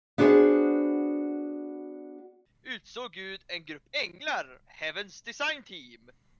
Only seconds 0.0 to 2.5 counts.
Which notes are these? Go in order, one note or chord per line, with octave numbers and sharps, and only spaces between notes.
B3 D4 F#4 G#4 C5